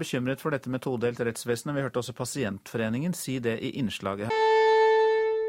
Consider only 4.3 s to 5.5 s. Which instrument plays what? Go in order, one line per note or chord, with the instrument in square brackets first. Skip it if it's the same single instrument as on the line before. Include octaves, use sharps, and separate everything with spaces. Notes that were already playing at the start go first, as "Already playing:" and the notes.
Already playing: [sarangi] A4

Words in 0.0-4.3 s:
bekymret for dette med todelt rettsvesen. Vi hørte også Pasientforeningen si det i innslaget